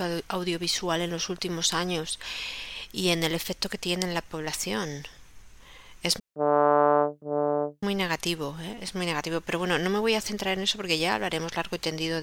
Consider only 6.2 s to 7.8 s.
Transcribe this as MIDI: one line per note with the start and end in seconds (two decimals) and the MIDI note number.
6.39 7.07 50
7.24 7.64 50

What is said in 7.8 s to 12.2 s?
muy negativo, ¿eh? es muy negativo. Pero bueno, no me voy a centrar en eso porque ya hablaremos largo y tendido